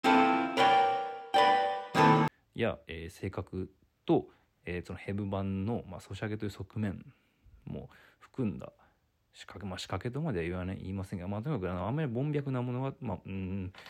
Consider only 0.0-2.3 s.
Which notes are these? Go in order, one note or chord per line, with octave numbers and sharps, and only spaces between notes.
C4 E4 F4 A4 B4
A#4 B4 C#5 D5 G5
B4 D5 G5
D#3 A#3 C4 E4 A4 B4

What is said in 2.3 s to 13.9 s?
や、えー、性格と、えー、そのヘブ版の、まあ、ソシャゲという側面も含んだ仕掛け、まあ、仕掛けとまでは言わない、言いませんが、まあ、とにかくあの、あんまり凡略な物語、まあ、うん、